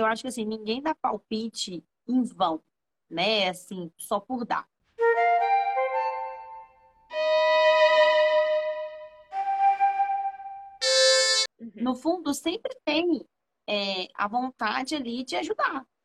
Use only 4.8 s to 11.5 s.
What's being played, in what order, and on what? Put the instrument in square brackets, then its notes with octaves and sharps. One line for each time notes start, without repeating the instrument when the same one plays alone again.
[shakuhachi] A#4
F5
G5
C5
A5
[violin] D#5 B5
[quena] G5
[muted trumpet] A4 [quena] C5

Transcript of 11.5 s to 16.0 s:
Uhum. No fundo, sempre tem é, a vontade ali de ajudar,